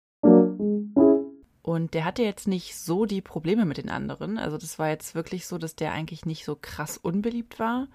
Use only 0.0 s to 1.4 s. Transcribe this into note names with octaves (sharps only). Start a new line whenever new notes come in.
F#3 A#3 D4
G#3
C#4 E4 G#4